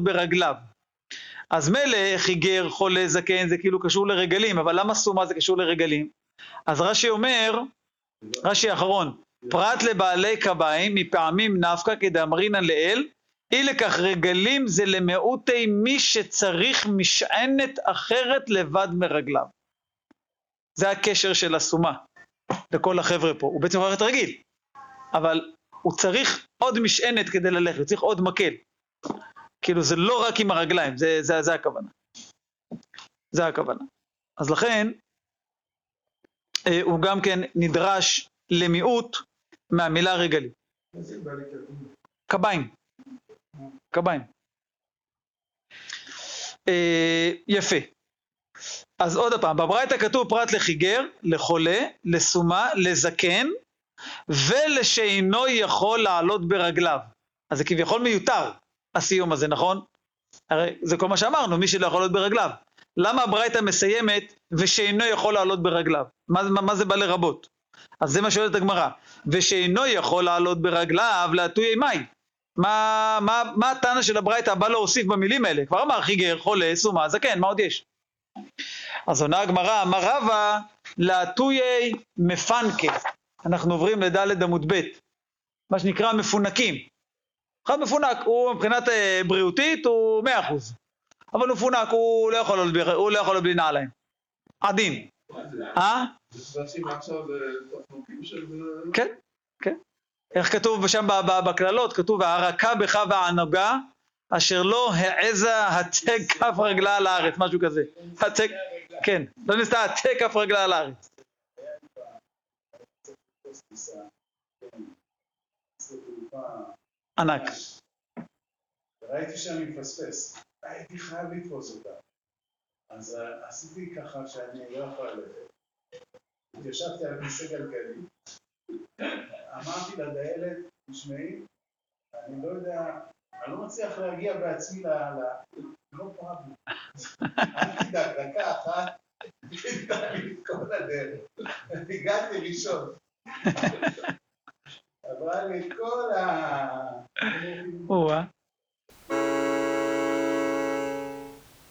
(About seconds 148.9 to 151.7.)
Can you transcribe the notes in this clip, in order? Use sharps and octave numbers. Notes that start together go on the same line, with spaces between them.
C#3 C#4 E4 A4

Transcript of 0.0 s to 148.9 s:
ברגליו. אז מילא חיגר, חולה, זקן זה כאילו קשור לרגלים, אבל למה סומה זה קשור לרגלים? אז רש"י אומר, רש"י האחרון, פרט לבעלי קביים מפעמים נפקא כדאמרינן לאל, אי לכך רגלים זה למיעוטי מי שצריך משענת אחרת לבד מרגליו. זה הקשר של הסומה לכל החבר'ה פה, הוא בעצם ללכת רגיל, אבל הוא צריך עוד משענת כדי ללכת, הוא צריך עוד מקל. כאילו זה לא רק עם הרגליים, זה, זה, זה הכוונה. זה הכוונה. אז לכן, הוא גם כן נדרש למיעוט מהמילה רגלים. קביים. קביים. אה, יפה. אז עוד פעם, בברייתא כתוב פרט לחיגר, לחולה, לסומה, לזקן, ולשאינו יכול לעלות ברגליו. אז זה כביכול מיותר, הסיום הזה, נכון? הרי זה כל מה שאמרנו, מי שלא יכול לעלות ברגליו. למה הברייתא מסיימת ושאינו יכול לעלות ברגליו? מה, מה, מה זה בא לרבות? אז זה מה שואלת הגמרא. ושאינו יכול לעלות ברגליו להטויי מאי. מה, מה, מה הטענה של הברייתא בא להוסיף במילים האלה? כבר אמר חיגר, חולה, סומה, זקן, מה עוד יש? אז עונה הגמרא, אמר רבא, להטויי מפנקה. אנחנו עוברים לדלת עמוד ב', מה שנקרא מפונקים. אחד מפונק, הוא מבחינת אה, בריאותית הוא מאה אחוז. אבל הוא מפונק, לא הוא לא יכול לעלות בלי נעליים. עדין. אה? זה כן, כן. איך כתוב שם בקללות? כתוב, הרכה בך והענוגה, אשר לא העזה הצג כף רגלה על הארץ, משהו כזה. הצג, כן, לא ניסתה הצג כף רגלה על הארץ. ענק. ראיתי שאני מפספס, הייתי חייב לתפוס אותה. אז אה, עשיתי ככה שאני לא יכול ללכת. התיישבתי על כיסא גלגלי, אמרתי לדיילת, תשמעי, אני לא יודע, אני לא מצליח להגיע בעצמי ל... לא פרבנו. אל תדאג, דקה אחת, תדע לי את כל הדרך. הגעתי ראשון. לי את כל ה... או-אה.